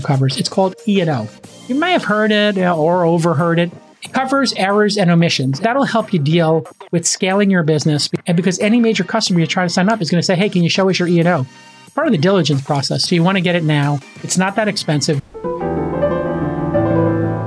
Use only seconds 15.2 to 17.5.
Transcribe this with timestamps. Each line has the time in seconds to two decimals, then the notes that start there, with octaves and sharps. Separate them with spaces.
15.34 A4
15.44 F3 B4
15.60 E2 G4
15.77 D3 A4
15.93 E2 C5
16.02 D5
16.09 F3 C5
16.25 E2
16.41 D3
16.58 E2
16.74 A2 D5
16.85 C5
16.91 E3 B4
17.06 E3 C5
17.23 A2